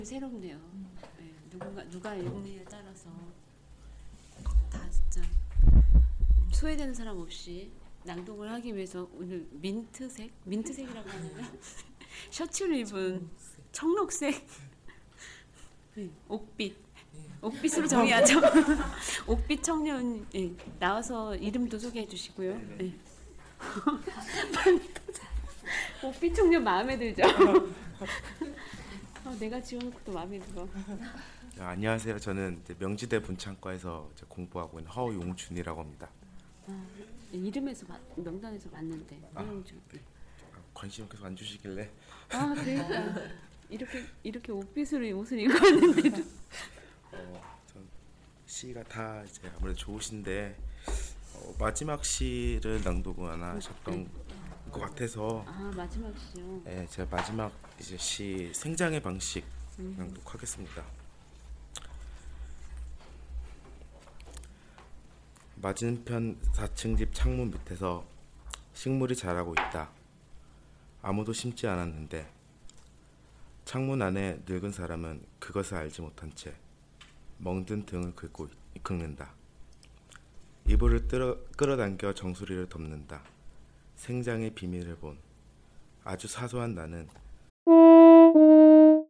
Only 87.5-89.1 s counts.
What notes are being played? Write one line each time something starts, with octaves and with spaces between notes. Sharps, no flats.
E4
D#4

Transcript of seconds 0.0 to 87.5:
새롭네요. 네, 누군가 누가 읽느냐에 따라서 다 진짜 소외되는 사람 없이 낭독을 하기 위해서 오늘 민트색 민트색이라고 하나요? 셔츠를 입은 청록색 네, 옥빛 옥빛으로 정의하죠. 옥빛 청년 예, 나와서 이름도 소개해 주시고요. 예. 옥빛 청년 마음에 들죠. 아, 내가 지어놓고 또 마음에 들어. 네, 안녕하세요. 저는 명지대 분창과에서 공부하고 있는 허용준이라고 합니다. 아, 이름에서 봤- 명단에서 봤는데 아. 허용준. 관심 계속 안 주시길래 아 그러니까 이렇게 이렇게 옥빛으로 옷을 입고 왔는데도 어, 전 시가 다 이제 아무래도 좋으신데 어, 마지막 시를 낭독을 안 하셨던 것 같아서 아 마지막 시요. 네, 제가 마지막 이제 시 생장의 방식 음. 낭독하겠습니다. 맞은편 4층 집 창문 밑에서 식물이 자라고 있다. 아무도 심지 않았는데 창문 안에 늙은 사람은 그것을 알지 못한 채 멍든 등을 긁고 긁는다. 이불을 끌어, 끌어당겨 정수리를 덮는다. 생장의 비밀을 본 아주 사소한 나는